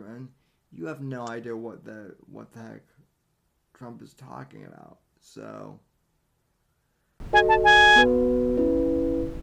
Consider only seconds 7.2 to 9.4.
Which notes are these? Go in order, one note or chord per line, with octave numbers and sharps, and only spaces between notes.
F#4 A4 D#5 G#5
A5
G#5
B3 F#4 B4
C#4 E4 B4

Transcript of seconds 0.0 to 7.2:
written, you have no idea what the what the heck Trump is talking about. So